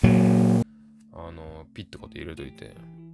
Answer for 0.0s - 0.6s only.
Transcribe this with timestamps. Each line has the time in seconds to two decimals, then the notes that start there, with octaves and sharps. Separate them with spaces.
0.03 A#2 F#3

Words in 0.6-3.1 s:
あの、ピッとこうやって入れといて、